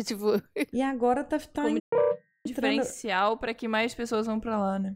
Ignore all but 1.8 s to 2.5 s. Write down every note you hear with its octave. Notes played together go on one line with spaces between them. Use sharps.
A#4 B4 D5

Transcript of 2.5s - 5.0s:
diferencial pra que mais pessoas vão pra lá, né?